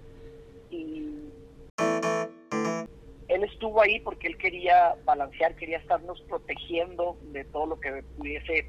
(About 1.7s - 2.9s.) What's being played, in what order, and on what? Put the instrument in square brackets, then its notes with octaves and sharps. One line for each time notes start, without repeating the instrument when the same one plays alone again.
[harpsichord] E3 A3 [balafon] B3 E4 D5
[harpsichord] E3 A3
[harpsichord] D3 [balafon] A3 E4 B4
[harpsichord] E3